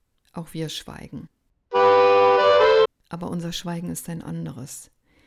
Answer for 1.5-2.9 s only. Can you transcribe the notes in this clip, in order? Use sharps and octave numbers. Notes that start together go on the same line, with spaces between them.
G4 B4
B4 D5
B4
A4 C5